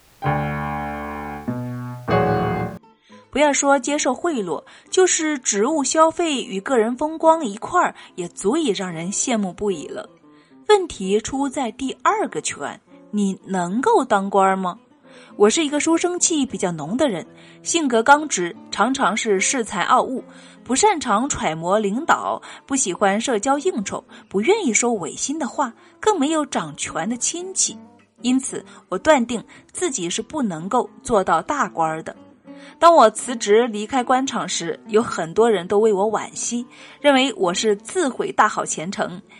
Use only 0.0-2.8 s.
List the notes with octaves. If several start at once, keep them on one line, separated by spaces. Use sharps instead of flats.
D2 D3 G5
B2
D1 A#1 E3 F#4 G#4 C#5